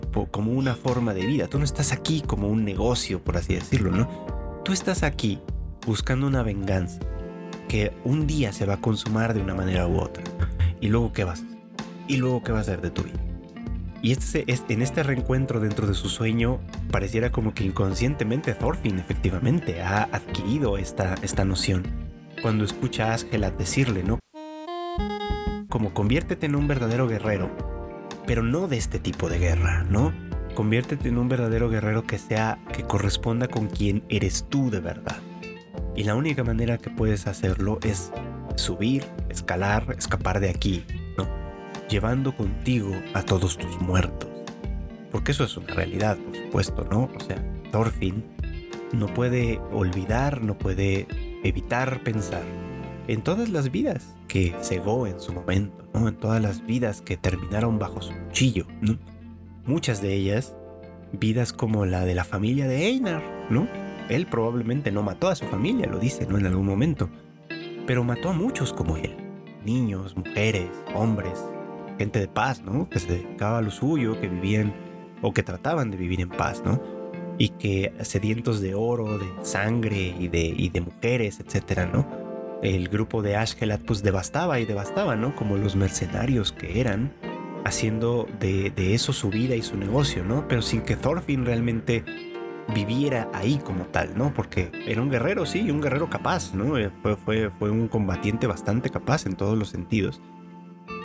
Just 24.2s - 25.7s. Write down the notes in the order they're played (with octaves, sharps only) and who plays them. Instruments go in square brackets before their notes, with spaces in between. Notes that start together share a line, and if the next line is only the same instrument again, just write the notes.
[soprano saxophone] D#4
F4
[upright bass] G#3 [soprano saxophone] G#4
[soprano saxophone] G#4
G#4
[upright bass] A#3
G#3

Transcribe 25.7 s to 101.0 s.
Como conviértete en un verdadero guerrero, pero no de este tipo de guerra, ¿no? Conviértete en un verdadero guerrero que sea, que corresponda con quien eres tú de verdad. Y la única manera que puedes hacerlo es subir, escalar, escapar de aquí, ¿no? Llevando contigo a todos tus muertos. Porque eso es una realidad, por supuesto, ¿no? O sea, Thorfinn no puede olvidar, no puede evitar pensar en todas las vidas que cegó en su momento, ¿no? En todas las vidas que terminaron bajo su cuchillo, Muchas de ellas vidas como la de la familia de Einar, ¿no? Él probablemente no mató a su familia, lo dice, ¿no? En algún momento. Pero mató a muchos como él. Niños, mujeres, hombres, gente de paz, ¿no? Que se dedicaba a lo suyo, que vivían o que trataban de vivir en paz, ¿no? Y que sedientos de oro, de sangre y de, y de mujeres, etcétera, ¿no? El grupo de Ashkelat pues devastaba y devastaba, ¿no? Como los mercenarios que eran, haciendo de, de eso su vida y su negocio, ¿no? Pero sin que Thorfinn realmente viviera ahí como tal, ¿no? Porque era un guerrero, sí, un guerrero capaz, ¿no? Eh, fue, fue, fue un combatiente bastante capaz en todos los sentidos.